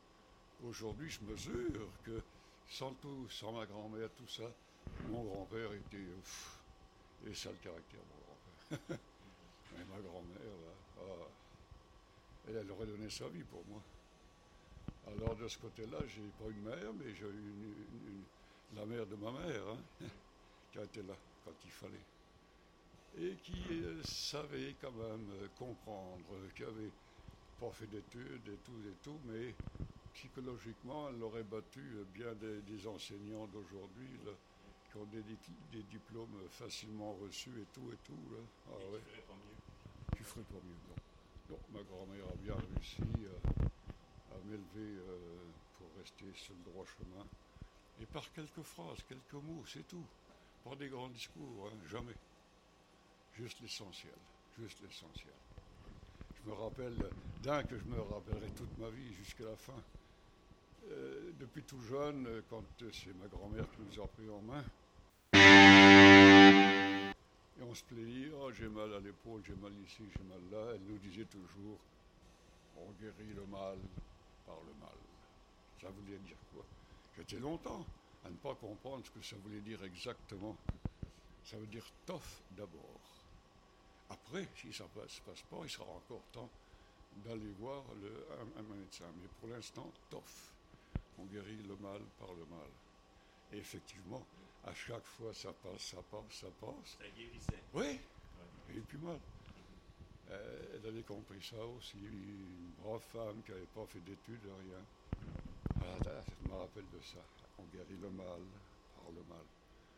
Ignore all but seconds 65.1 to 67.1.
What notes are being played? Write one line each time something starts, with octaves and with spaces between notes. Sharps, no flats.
G2 G3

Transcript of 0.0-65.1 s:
Aujourd'hui, je mesure que sans tout, sans ma grand-mère, tout ça, mon grand-père était. Ouf, et ça le caractère, mon grand-père. Ma grand-mère, là, ah, elle, aurait donné sa vie pour moi. Alors de ce côté-là, j'ai pas une mère, mais j'ai eu la mère de ma mère, hein, qui a été là quand il fallait. Et qui euh, savait quand même euh, comprendre, qui avait pas fait d'études et tout et tout, mais psychologiquement, elle aurait battu bien des, enseignants d'aujourd'hui qui ont des, des, diplômes facilement reçus et tout et tout. Là. Ah, et ouais. Tu ferais pas mieux Tu ferais pas mieux, non. non ma grand-mère a bien réussi. Euh, à m'élever euh, pour rester sur le droit chemin. Et par quelques phrases, quelques mots, c'est tout. Pas des grands discours, hein, jamais. Juste l'essentiel, juste l'essentiel. Je me rappelle d'un que je me rappellerai toute ma vie jusqu'à la fin. Euh, depuis tout jeune, quand c'est ma grand-mère qui nous a pris en main,